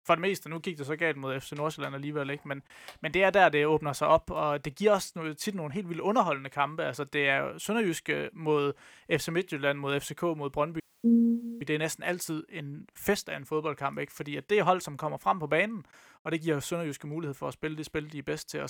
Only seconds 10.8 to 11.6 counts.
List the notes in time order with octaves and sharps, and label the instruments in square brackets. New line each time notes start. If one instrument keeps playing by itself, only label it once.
[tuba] A#3